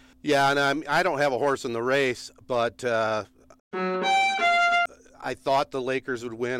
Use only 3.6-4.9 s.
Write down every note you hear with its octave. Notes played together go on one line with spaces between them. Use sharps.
F#3
G5
F5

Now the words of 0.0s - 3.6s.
Yeah, and I'm, I don't have a horse in the race, but uh,